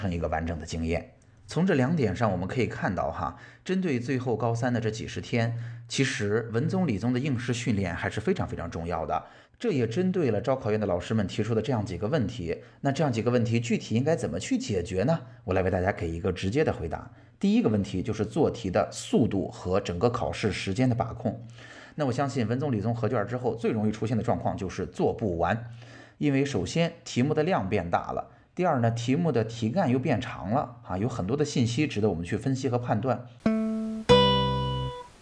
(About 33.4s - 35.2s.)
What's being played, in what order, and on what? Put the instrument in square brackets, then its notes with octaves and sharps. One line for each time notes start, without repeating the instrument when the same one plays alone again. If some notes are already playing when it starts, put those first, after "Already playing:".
[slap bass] A3
[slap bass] C2 G3 [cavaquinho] B4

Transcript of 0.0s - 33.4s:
成成一个完整的经验。从这两点上，我们可以看到，哈，针对最后高三的这几十天，其实文综理综的应试训练还是非常非常重要的。这也针对了招考院的老师们提出的这样几个问题。那这样几个问题具体应该怎么去解决呢？我来为大家给一个直接的回答。第一个问题就是做题的速度和整个考试时间的把控。那我相信文综理综合卷之后最容易出现的状况就是做不完，因为首先题目的量变大了。第二呢，题目的题干又变长了啊，有很多的信息值得我们去分析和判断。